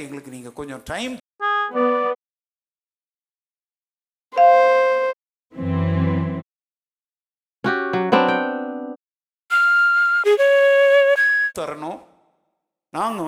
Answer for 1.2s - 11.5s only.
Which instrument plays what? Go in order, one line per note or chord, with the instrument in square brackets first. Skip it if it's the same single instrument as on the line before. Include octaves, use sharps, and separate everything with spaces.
[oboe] G#4
[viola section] B3 [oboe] D5
[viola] C5 [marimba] F5
[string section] F#2 E3 C4
[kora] C#4 F#4 G4
F#3
F#3 B3 C4 D4
G5
[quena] F6
G#4
C#5
G#6